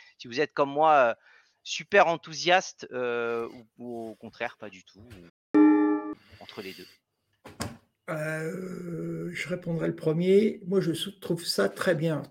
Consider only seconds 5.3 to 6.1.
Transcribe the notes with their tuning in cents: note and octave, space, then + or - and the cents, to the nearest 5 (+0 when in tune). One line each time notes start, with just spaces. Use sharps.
D#4 -35 G#4 +0